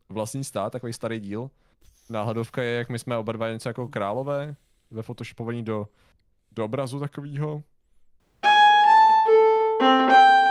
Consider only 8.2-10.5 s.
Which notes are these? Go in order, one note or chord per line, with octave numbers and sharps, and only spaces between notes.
G#5
A5
A4
C4
G5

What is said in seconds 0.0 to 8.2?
vlastní stát, takový starý díl. Náhledovka je, jak my jsme oba dva něco jako králové, ve photoshopovaní do, do obrazu takového.